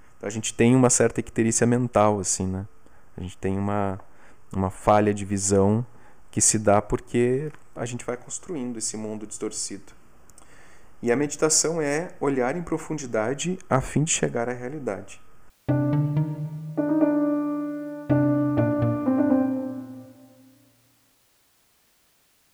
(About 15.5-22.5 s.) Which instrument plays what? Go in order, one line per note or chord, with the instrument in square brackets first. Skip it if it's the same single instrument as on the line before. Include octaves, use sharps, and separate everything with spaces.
[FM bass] C3 [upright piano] D4
[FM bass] D3
D#3
[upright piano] D4
D#4
D4
[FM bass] C3 [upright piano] D4
[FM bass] A#2 [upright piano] D4
[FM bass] A#2
[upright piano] C4
D4
C4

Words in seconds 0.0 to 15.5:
Então a gente tem uma certa icterícia mental, assim, né. A gente tem uma, uma falha de visão que se dá porque a gente vai construindo esse mundo distorcido. E a meditação é olhar em profundidade a fim de chegar à realidade.